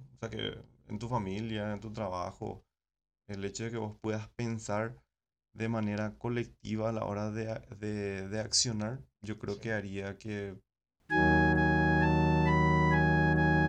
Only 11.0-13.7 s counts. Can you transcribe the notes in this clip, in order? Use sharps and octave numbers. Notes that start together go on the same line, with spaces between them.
D#2 D#3 F#3 G#5
G#5
A5
B5
G#5
G#5